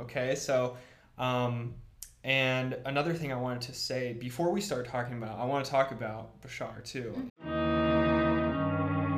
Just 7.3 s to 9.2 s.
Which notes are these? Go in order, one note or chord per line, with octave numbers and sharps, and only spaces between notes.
D#2 C#3 E3 D#4
G2 D#3 C#4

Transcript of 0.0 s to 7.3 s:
Okay, so. Um, and another thing I wanted to say before we start talking about, I want to talk about Bashar too, Mhm.